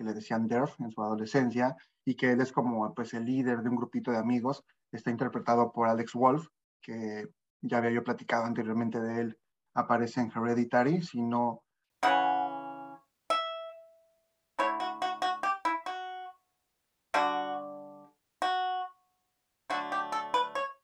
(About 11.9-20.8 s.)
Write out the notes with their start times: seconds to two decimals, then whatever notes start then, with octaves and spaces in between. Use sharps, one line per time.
12.03 C#3 E3 C#4 F#5
13.30 E5
14.59 D3 A3 E4 C#5
14.80 F#4
15.02 F#4
15.22 F#4
15.43 G4
15.65 E4
15.86 F#4
17.14 D3 G3 D4 F#4
18.42 F#4
19.70 D3 F#3 A3 D4 F#4
19.92 G4
20.12 A4
20.34 B4
20.55 C#5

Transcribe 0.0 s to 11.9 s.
le decían Derf en su adolescencia, y que él es como pues el líder de un grupito de amigos está interpretado por Alex Wolf, que ya había yo platicado anteriormente de él, aparece en Hereditary. Si no